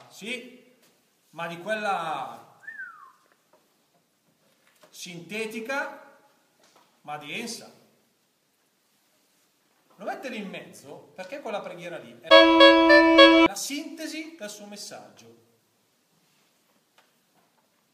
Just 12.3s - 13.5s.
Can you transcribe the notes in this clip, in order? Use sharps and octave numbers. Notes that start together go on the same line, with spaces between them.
E4 C#5
C#5
D5
C#5